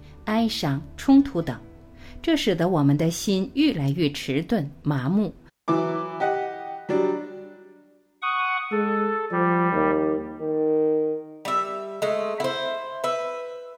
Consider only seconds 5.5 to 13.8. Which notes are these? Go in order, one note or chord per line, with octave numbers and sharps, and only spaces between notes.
E3 F#3 E4 D6
G4 D#5 F#5
F#3 G3 D4
F#5 C#6 D#6
G#3 A4
F3 G3
D#2
D#3
G3 E5
G#3 A3
E4 C5
B4 E5